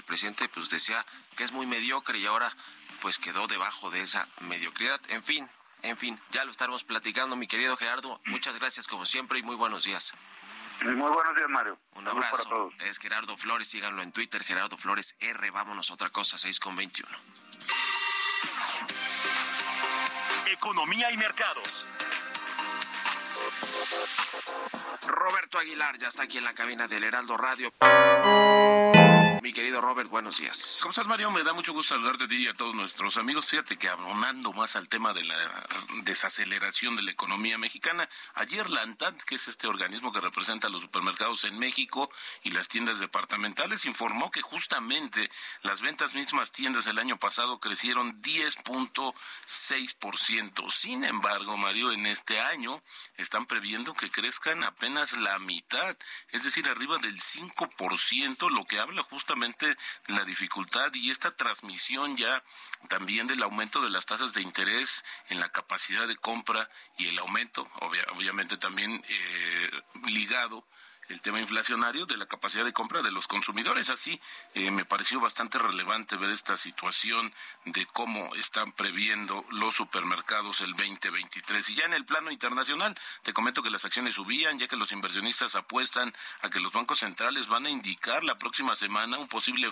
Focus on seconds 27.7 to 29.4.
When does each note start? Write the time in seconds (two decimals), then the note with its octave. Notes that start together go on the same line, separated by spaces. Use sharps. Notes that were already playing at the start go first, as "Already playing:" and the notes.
27.82 C3 C#4 B4 D5
28.24 G#3 B5
28.94 F2 E3 G3 A3 B4 A5